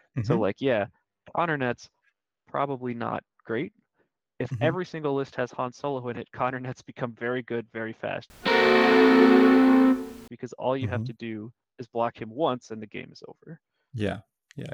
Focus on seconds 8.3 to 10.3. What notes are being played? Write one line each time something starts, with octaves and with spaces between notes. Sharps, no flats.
A#3 C4 F#4 A4 A#4